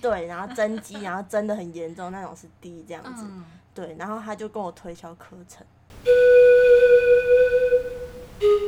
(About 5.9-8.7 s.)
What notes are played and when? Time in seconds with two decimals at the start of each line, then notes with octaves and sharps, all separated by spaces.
6.06 B4
8.41 G#4